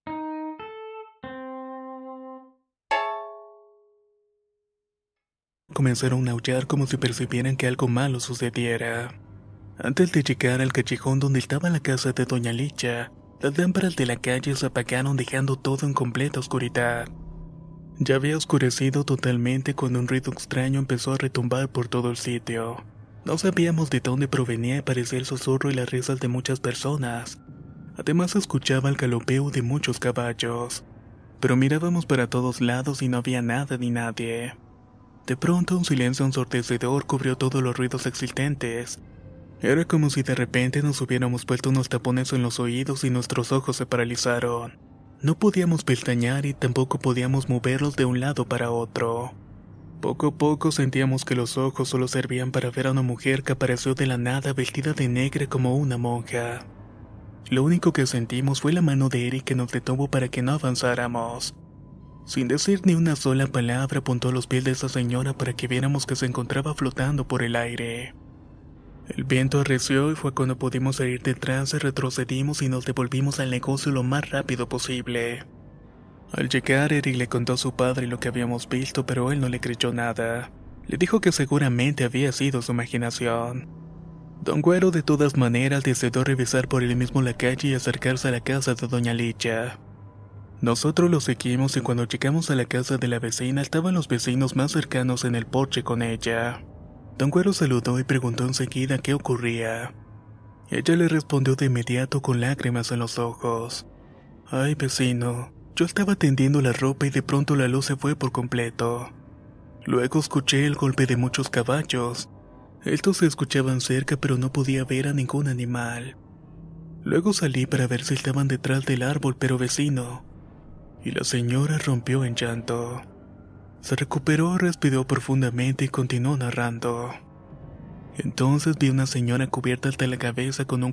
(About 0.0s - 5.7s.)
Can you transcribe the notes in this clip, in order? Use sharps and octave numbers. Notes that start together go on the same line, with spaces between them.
D#4
A4
C4
G#4 C#5 E5 A5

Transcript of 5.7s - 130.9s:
comenzaron a aullar como si percibieran que algo malo sucediera. Antes de llegar al callejón donde estaba la casa de Doña Licha, las lámparas de la calle se apagaron dejando todo en completa oscuridad. Ya había oscurecido totalmente cuando un ruido extraño empezó a retumbar por todo el sitio. No sabíamos de dónde provenía y el susurro y las risas de muchas personas. Además escuchaba el galopeo de muchos caballos. Pero mirábamos para todos lados y no había nada ni nadie. De pronto un silencio ensordecedor cubrió todos los ruidos existentes, era como si de repente nos hubiéramos puesto unos tapones en los oídos y nuestros ojos se paralizaron. No podíamos pestañear y tampoco podíamos moverlos de un lado para otro. Poco a poco sentíamos que los ojos solo servían para ver a una mujer que apareció de la nada vestida de negra como una monja. Lo único que sentimos fue la mano de Eric que nos detuvo para que no avanzáramos. Sin decir ni una sola palabra apuntó los pies de esa señora para que viéramos que se encontraba flotando por el aire. El viento arreció y fue cuando pudimos salir detrás retrocedimos y nos devolvimos al negocio lo más rápido posible. Al llegar, Eric le contó a su padre lo que habíamos visto, pero él no le creyó nada. Le dijo que seguramente había sido su imaginación. Don Güero de todas maneras decidió revisar por él mismo la calle y acercarse a la casa de Doña Licha. Nosotros lo seguimos y cuando llegamos a la casa de la vecina estaban los vecinos más cercanos en el porche con ella. Don Güero saludó y preguntó enseguida qué ocurría. Ella le respondió de inmediato con lágrimas en los ojos. Ay, vecino, yo estaba tendiendo la ropa y de pronto la luz se fue por completo. Luego escuché el golpe de muchos caballos, Estos se escuchaban cerca pero no podía ver a ningún animal. Luego salí para ver si estaban detrás del árbol pero vecino, y la señora rompió en llanto. Se recuperó, respiró profundamente y continuó narrando. Entonces vi una señora cubierta hasta la cabeza con un